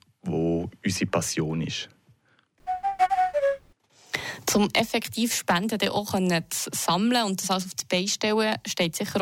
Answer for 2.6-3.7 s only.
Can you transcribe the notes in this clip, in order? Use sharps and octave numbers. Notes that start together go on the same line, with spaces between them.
F#5
G5
F#5
G5
F#5
D5
C#5